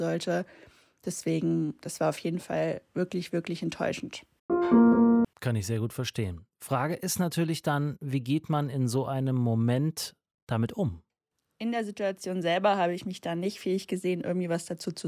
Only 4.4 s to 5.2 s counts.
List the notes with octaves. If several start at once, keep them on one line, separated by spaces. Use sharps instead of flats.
F4
A#3
A#3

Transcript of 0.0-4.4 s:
sollte. Deswegen, das war auf jeden Fall wirklich, wirklich enttäuschend.